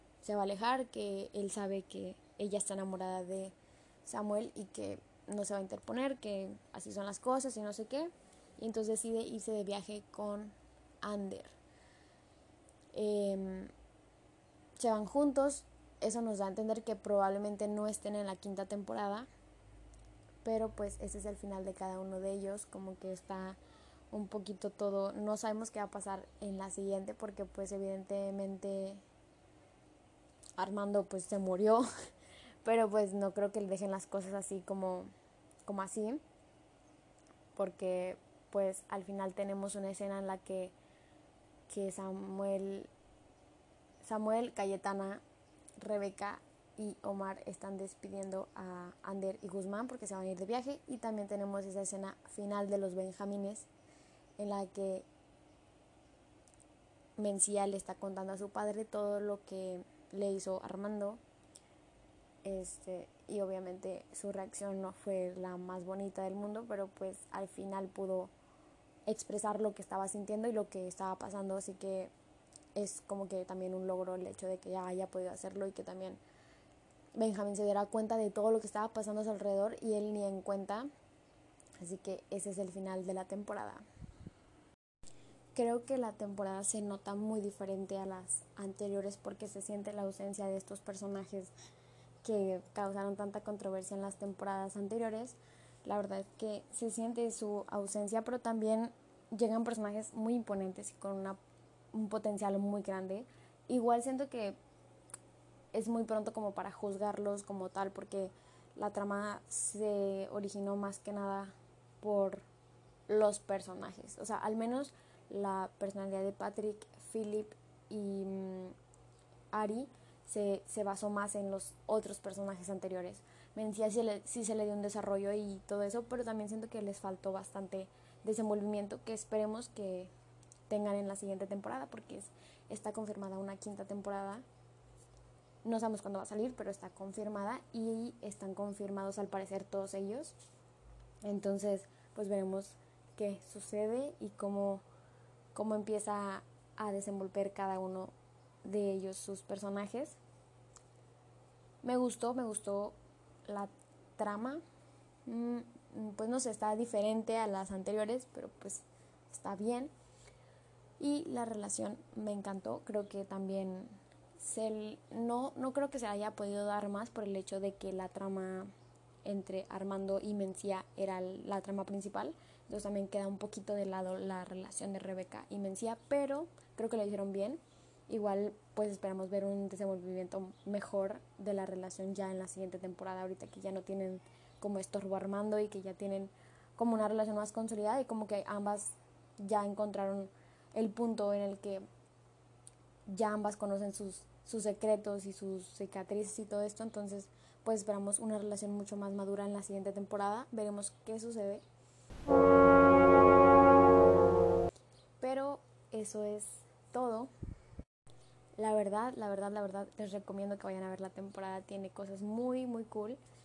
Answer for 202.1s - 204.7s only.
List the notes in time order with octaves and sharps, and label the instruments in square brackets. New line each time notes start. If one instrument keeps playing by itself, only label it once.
[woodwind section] F#2 F3 [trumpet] C#4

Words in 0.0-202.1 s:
se va a alejar, que él sabe que ella está enamorada de Samuel y que no se va a interponer, que así son las cosas y no sé qué. Y entonces decide irse de viaje con Ander. Em, se van juntos, eso nos da a entender que probablemente no estén en la quinta temporada, pero pues ese es el final de cada uno de ellos, como que está un poquito todo, no sabemos qué va a pasar en la siguiente porque pues evidentemente Armando pues se murió, pero pues no creo que le dejen las cosas así como como así, porque pues al final tenemos una escena en la que, que Samuel, Samuel, Cayetana, Rebeca y Omar están despidiendo a Ander y Guzmán porque se van a ir de viaje. Y también tenemos esa escena final de los Benjamines en la que Mencía le está contando a su padre todo lo que le hizo Armando. Este, y obviamente su reacción no fue la más bonita del mundo, pero pues al final pudo expresar lo que estaba sintiendo y lo que estaba pasando, así que es como que también un logro el hecho de que ya haya podido hacerlo y que también Benjamín se diera cuenta de todo lo que estaba pasando a su alrededor y él ni en cuenta. Así que ese es el final de la temporada. Creo que la temporada se nota muy diferente a las anteriores porque se siente la ausencia de estos personajes que causaron tanta controversia en las temporadas anteriores. La verdad es que se siente su ausencia, pero también llegan personajes muy imponentes y con una, un potencial muy grande. Igual siento que es muy pronto como para juzgarlos como tal, porque la trama se originó más que nada por los personajes. O sea, al menos la personalidad de Patrick, Philip y mm, Ari se, se basó más en los otros personajes anteriores. Mencía sí, sí se le dio un desarrollo y todo eso, pero también siento que les faltó bastante desenvolvimiento que esperemos que tengan en la siguiente temporada porque es, está confirmada una quinta temporada. No sabemos cuándo va a salir, pero está confirmada y están confirmados al parecer todos ellos. Entonces, pues veremos qué sucede y cómo, cómo empieza a desenvolver cada uno de ellos, sus personajes. Me gustó, me gustó la trama. Mm, pues no sé, está diferente a las anteriores, pero pues está bien. Y la relación me encantó. Creo que también se, no, no creo que se haya podido dar más por el hecho de que la trama entre Armando y Mencía era la trama principal. Entonces también queda un poquito de lado la relación de Rebeca y Mencía, pero creo que lo hicieron bien. Igual pues esperamos ver un desenvolvimiento mejor de la relación ya en la siguiente temporada, ahorita que ya no tienen como estorbo armando y que ya tienen como una relación más consolidada y como que ambas ya encontraron el punto en el que ya ambas conocen sus, sus secretos y sus cicatrices y todo esto, entonces pues esperamos una relación mucho más madura en la siguiente temporada, veremos qué sucede,